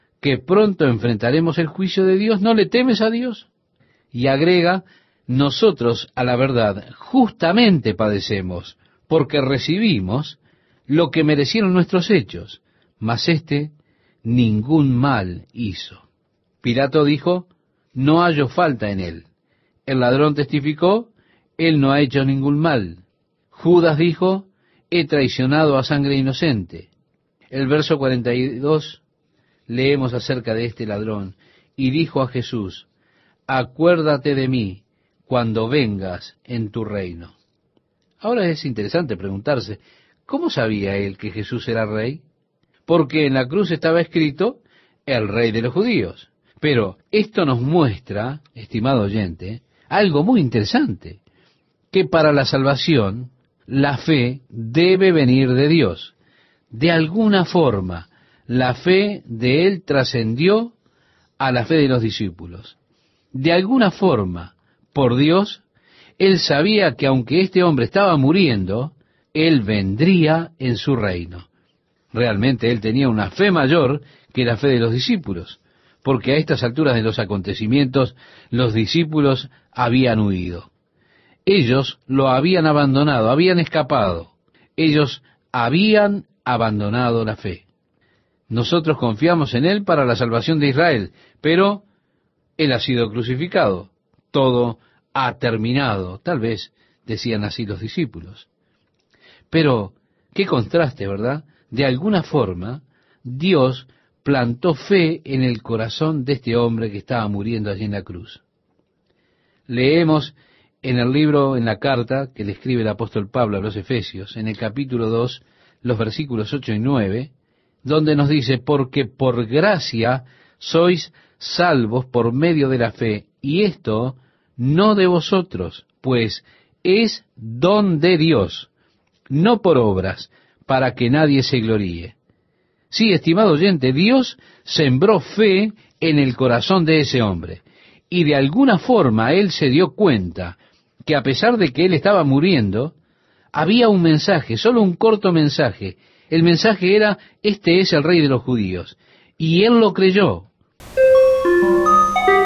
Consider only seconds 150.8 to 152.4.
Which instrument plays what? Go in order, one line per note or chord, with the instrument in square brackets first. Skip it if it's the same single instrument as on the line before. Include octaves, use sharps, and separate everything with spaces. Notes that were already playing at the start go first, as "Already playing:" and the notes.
[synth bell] C5
C#6
F4
G3
D#6
F#5
G4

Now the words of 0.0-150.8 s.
que pronto enfrentaremos el juicio de Dios? ¿No le temes a Dios? Y agrega, nosotros a la verdad justamente padecemos, porque recibimos lo que merecieron nuestros hechos, mas éste ningún mal hizo. Pilato dijo, no hallo falta en él. El ladrón testificó, él no ha hecho ningún mal. Judas dijo, he traicionado a sangre inocente. El verso 42 leemos acerca de este ladrón, y dijo a Jesús, acuérdate de mí cuando vengas en tu reino. Ahora es interesante preguntarse, ¿cómo sabía él que Jesús era rey? Porque en la cruz estaba escrito el rey de los judíos. Pero esto nos muestra, estimado oyente, algo muy interesante, que para la salvación la fe debe venir de Dios. De alguna forma, la fe de él trascendió a la fe de los discípulos. De alguna forma, por Dios, él sabía que aunque este hombre estaba muriendo, él vendría en su reino. Realmente él tenía una fe mayor que la fe de los discípulos, porque a estas alturas de los acontecimientos los discípulos habían huido. Ellos lo habían abandonado, habían escapado. Ellos habían abandonado la fe. Nosotros confiamos en Él para la salvación de Israel, pero Él ha sido crucificado. Todo ha terminado. Tal vez decían así los discípulos. Pero, qué contraste, ¿verdad? De alguna forma, Dios plantó fe en el corazón de este hombre que estaba muriendo allí en la cruz. Leemos en el libro, en la carta que le escribe el apóstol Pablo a los Efesios, en el capítulo 2, los versículos 8 y 9, donde nos dice, porque por gracia sois salvos por medio de la fe, y esto no de vosotros, pues es don de Dios, no por obras, para que nadie se gloríe. Sí, estimado oyente, Dios sembró fe en el corazón de ese hombre, y de alguna forma él se dio cuenta que a pesar de que él estaba muriendo, había un mensaje, solo un corto mensaje. El mensaje era, este es el rey de los judíos. Y él lo creyó.